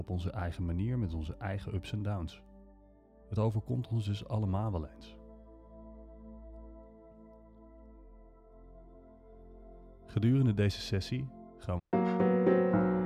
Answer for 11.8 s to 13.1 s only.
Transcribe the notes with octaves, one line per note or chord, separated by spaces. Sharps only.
F#3 A#3
F#3 B3
F#3 C4
B1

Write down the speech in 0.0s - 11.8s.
op onze eigen manier met onze eigen ups en downs. Het overkomt ons dus allemaal wel eens. Gedurende deze sessie gaan